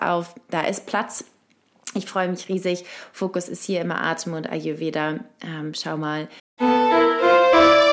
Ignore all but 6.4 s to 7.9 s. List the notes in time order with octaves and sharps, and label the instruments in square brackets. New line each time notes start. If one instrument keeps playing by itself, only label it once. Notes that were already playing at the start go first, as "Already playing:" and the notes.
[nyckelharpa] B3 [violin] A4
[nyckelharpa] E4 [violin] A#4
[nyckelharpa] F4 [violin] C5
[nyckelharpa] E4 [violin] D5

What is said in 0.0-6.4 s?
auf. Da ist Platz ich freue mich riesig. Fokus ist hier immer Atem und Ayurveda. Ähm, schau mal